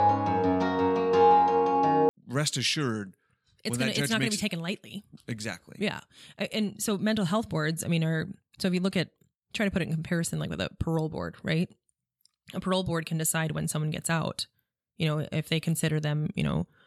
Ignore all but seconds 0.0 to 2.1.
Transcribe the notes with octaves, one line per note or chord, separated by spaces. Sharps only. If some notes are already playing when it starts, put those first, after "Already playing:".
Already playing: G#2 G#3 G#4 B4 C#5
C#4
F#2
F#2
A#3 F#4 A#4
F#2
A#3
F#2 F4 G#4
A#3
C#4
C#4
D#3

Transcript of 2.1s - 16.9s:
rest assured, It's when gonna, it's not going to be taken lightly. exactly. Yeah. And so mental health boards, I mean, are so if you look at try to put it in comparison like with a parole board, right? A parole board can decide when someone gets out, you know, if they consider them, you know,